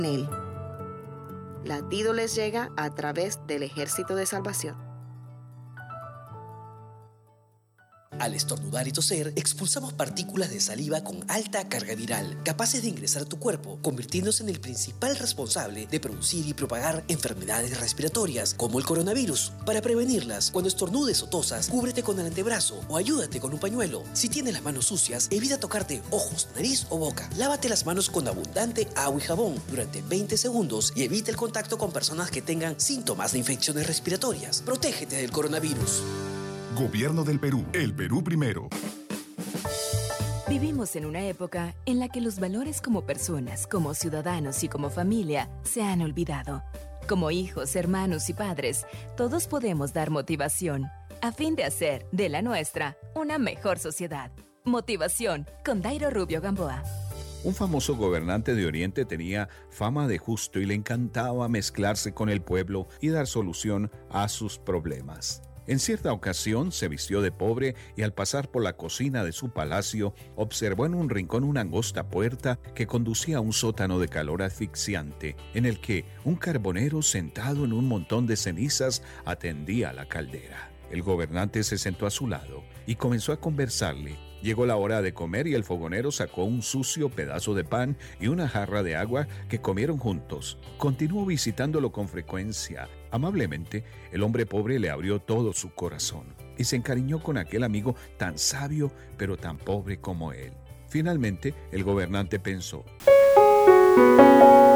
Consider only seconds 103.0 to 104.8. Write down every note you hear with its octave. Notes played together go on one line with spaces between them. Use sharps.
C#5
G#4
F#4
B3
C#4
C#4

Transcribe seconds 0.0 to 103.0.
Él. Latido les llega a través del ejército de salvación. Al estornudar y toser, expulsamos partículas de saliva con alta carga viral, capaces de ingresar a tu cuerpo, convirtiéndose en el principal responsable de producir y propagar enfermedades respiratorias, como el coronavirus. Para prevenirlas, cuando estornudes o tosas, cúbrete con el antebrazo o ayúdate con un pañuelo. Si tienes las manos sucias, evita tocarte ojos, nariz o boca. Lávate las manos con abundante agua y jabón durante 20 segundos y evita el contacto con personas que tengan síntomas de infecciones respiratorias. Protégete del coronavirus. Gobierno del Perú. El Perú primero. Vivimos en una época en la que los valores como personas, como ciudadanos y como familia se han olvidado. Como hijos, hermanos y padres, todos podemos dar motivación a fin de hacer de la nuestra una mejor sociedad. Motivación con Dairo Rubio Gamboa. Un famoso gobernante de Oriente tenía fama de justo y le encantaba mezclarse con el pueblo y dar solución a sus problemas. En cierta ocasión se vistió de pobre y al pasar por la cocina de su palacio observó en un rincón una angosta puerta que conducía a un sótano de calor asfixiante, en el que un carbonero sentado en un montón de cenizas atendía a la caldera. El gobernante se sentó a su lado y comenzó a conversarle. Llegó la hora de comer y el fogonero sacó un sucio pedazo de pan y una jarra de agua que comieron juntos. Continuó visitándolo con frecuencia. Amablemente, el hombre pobre le abrió todo su corazón y se encariñó con aquel amigo tan sabio pero tan pobre como él. Finalmente, el gobernante pensó,